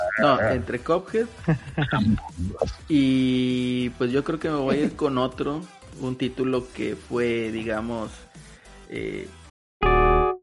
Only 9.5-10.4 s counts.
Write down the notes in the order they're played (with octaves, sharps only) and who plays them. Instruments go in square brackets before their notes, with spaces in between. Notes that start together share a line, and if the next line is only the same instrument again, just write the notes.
[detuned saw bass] D#1 [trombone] F#4 [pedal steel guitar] G#4 D5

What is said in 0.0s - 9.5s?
No, entre Cuphead. y pues yo creo que me voy a ir con otro. Un título que fue, digamos. eh,